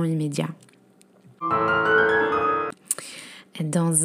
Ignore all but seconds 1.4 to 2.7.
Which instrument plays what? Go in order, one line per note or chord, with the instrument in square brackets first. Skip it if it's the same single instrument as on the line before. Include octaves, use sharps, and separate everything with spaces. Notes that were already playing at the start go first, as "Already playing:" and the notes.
Already playing: [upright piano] E3 C6 D6
A2 E6
F6
A3 F#6
G6
G#6
D4
D#6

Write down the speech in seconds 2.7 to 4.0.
Dans